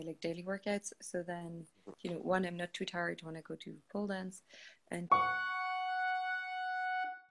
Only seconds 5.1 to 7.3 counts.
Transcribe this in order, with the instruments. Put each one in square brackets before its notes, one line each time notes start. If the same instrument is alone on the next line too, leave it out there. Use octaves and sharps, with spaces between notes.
[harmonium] F#5 [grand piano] C#6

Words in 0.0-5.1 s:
like daily workouts. So then, you know, one, I'm not too tired when I go to pole dance, and